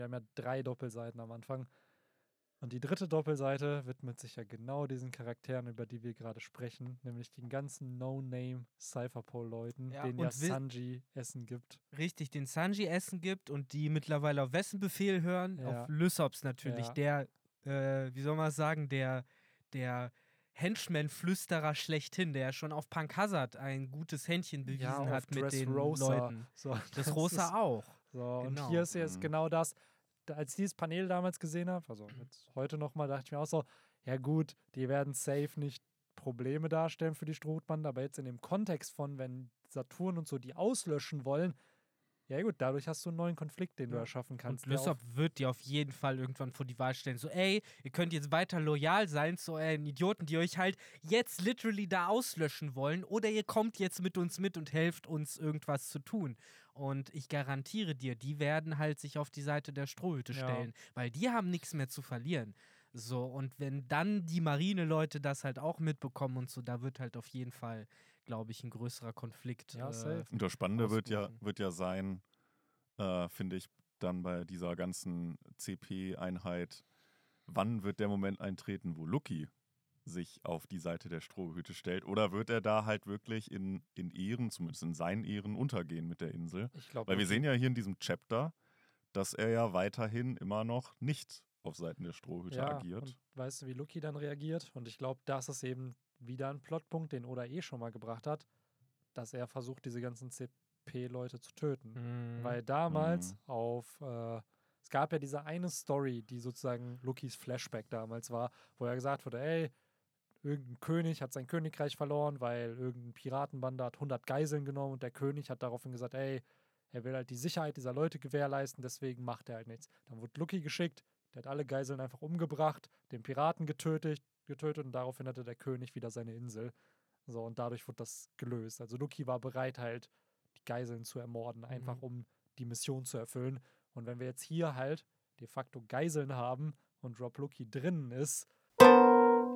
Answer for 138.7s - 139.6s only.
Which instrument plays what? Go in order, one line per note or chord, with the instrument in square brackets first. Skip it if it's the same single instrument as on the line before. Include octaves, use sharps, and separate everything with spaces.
[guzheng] B3 [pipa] D4 C5 [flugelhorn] A#4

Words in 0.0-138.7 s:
Wir haben ja drei Doppelseiten am Anfang. Und die dritte Doppelseite widmet sich ja genau diesen Charakteren, über die wir gerade sprechen, nämlich den ganzen No-Name Cypherpole-Leuten, ja, denen ja Sanji Essen gibt. Richtig, den Sanji Essen gibt und die mittlerweile auf wessen Befehl hören? Ja. Auf Lysops natürlich, ja. der, äh, wie soll man sagen, der, der Henchman-Flüsterer schlechthin, der schon auf Punk Hazard ein gutes Händchen bewiesen ja, hat mit den Rosa. Leuten. So, das, das Rosa ist, auch. So, genau. Und hier ist jetzt mhm. genau das. Als ich dieses Panel damals gesehen habe, also jetzt heute nochmal, dachte ich mir auch so, ja gut, die werden safe nicht Probleme darstellen für die Strohbande, aber jetzt in dem Kontext von, wenn Saturn und so die auslöschen wollen, ja gut, dadurch hast du einen neuen Konflikt, den ja. du erschaffen kannst. Und Lysop wird dir auf jeden Fall irgendwann vor die Wahl stellen, so ey, ihr könnt jetzt weiter loyal sein zu euren Idioten, die euch halt jetzt literally da auslöschen wollen, oder ihr kommt jetzt mit uns mit und helft uns irgendwas zu tun. Und ich garantiere dir, die werden halt sich auf die Seite der Strohhüte stellen, ja. weil die haben nichts mehr zu verlieren. So, und wenn dann die Marineleute das halt auch mitbekommen und so, da wird halt auf jeden Fall, glaube ich, ein größerer Konflikt. Ja. Äh, und das Spannende wird ja, wird ja sein, äh, finde ich, dann bei dieser ganzen CP-Einheit, wann wird der Moment eintreten, wo Lucky sich auf die Seite der Strohhüte stellt? Oder wird er da halt wirklich in, in Ehren, zumindest in seinen Ehren, untergehen mit der Insel? Ich glaub, Weil wir sehen ja hier in diesem Chapter, dass er ja weiterhin immer noch nicht auf Seiten der Strohhüte ja, agiert. Und weißt du, wie Lucky dann reagiert? Und ich glaube, das ist eben wieder ein Plotpunkt, den Oda eh schon mal gebracht hat, dass er versucht, diese ganzen CP-Leute zu töten. Mhm. Weil damals mhm. auf äh, es gab ja diese eine Story, die sozusagen Lukis Flashback damals war, wo er gesagt wurde, ey, irgendein König hat sein Königreich verloren, weil irgendein Piratenbande hat 100 Geiseln genommen und der König hat daraufhin gesagt, ey, er will halt die Sicherheit dieser Leute gewährleisten, deswegen macht er halt nichts. Dann wurde Lucky geschickt, der hat alle Geiseln einfach umgebracht, den Piraten getötet, getötet und daraufhin hatte der König wieder seine Insel. So, und dadurch wurde das gelöst. Also Lucky war bereit, halt die Geiseln zu ermorden, einfach mhm. um die Mission zu erfüllen. Und wenn wir jetzt hier halt de facto Geiseln haben und Rob Lucky drinnen ist